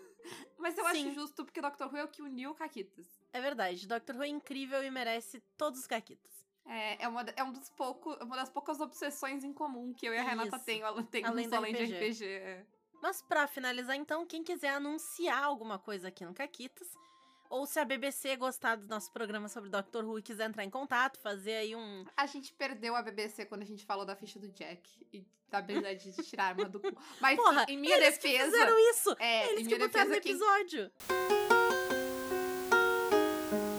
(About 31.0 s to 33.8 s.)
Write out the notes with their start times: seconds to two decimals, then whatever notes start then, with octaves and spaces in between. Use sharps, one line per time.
31.09 F#4 C5
31.30 G#4
31.50 F#4 A#4
31.70 C5
31.90 C4 C5
32.31 F#4
32.71 F#4 A#4
33.11 D#4 G#4
33.51 G#3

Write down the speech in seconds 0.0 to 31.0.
Mas eu Sim. acho justo, porque Doctor Who é o que uniu o Caquitas. É verdade, Doctor Who é incrível e merece todos os Caquitas. É, é, uma, é um dos pouco, uma das poucas obsessões em comum que eu e a Renata Isso. tem, tem Além além, além de RPG. RPG. é. Mas pra finalizar, então, quem quiser anunciar alguma coisa aqui no Caquitas, ou se a BBC gostar do nosso programa sobre Doctor Who e quiser entrar em contato, fazer aí um. A gente perdeu a BBC quando a gente falou da ficha do Jack e da habilidade de tirar a arma do cu. Mas Porra, em minha eles que defesa. fizeram isso! É, eles em que minha botaram no defesa, quem, episódio.